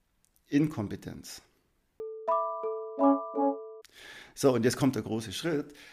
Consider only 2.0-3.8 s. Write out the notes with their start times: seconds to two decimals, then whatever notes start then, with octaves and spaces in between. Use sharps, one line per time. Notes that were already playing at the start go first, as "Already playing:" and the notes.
Already playing: A4
2.28 E5 B5 D6
2.63 A4
2.99 C#4 E5 B5 D6
3.35 C#4 A4